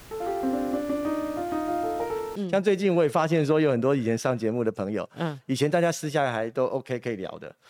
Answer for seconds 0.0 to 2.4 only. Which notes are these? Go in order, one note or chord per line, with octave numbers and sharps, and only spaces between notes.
A4
F4
G4
C4
D4
D4
D4
D#4
F4
D#4
F4
A4
A#4
A4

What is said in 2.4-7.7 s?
像最近我也发现说，有很多以前上节目的朋友，嗯，以前大家私下还都 OK 可以聊的，